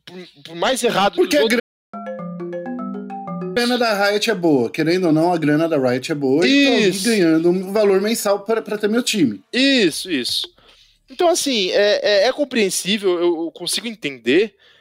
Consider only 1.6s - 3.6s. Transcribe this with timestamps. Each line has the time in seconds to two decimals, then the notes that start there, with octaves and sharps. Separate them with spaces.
1.93 G#3
2.06 C5
2.19 F3
2.40 F4
2.53 C5
2.66 B3
2.79 G3
2.94 G#4
3.10 G5
3.27 F3
3.41 F#4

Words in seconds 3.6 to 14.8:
grana da Riot é boa. Querendo ou não, a grana da Riot é boa. Isso. E ganhando um valor mensal para ter meu time. Isso, isso. Então, assim, é, é, é compreensível, eu, consigo entender,